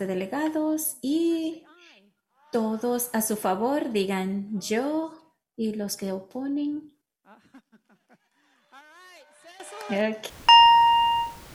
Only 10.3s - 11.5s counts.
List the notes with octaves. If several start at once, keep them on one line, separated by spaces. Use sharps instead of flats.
A#5